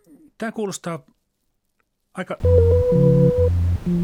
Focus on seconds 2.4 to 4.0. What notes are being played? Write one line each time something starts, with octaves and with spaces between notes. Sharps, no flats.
F2 B4
A#4
B4
C#3 F3
F2
F3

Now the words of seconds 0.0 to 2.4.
tämä kuulostaa aika,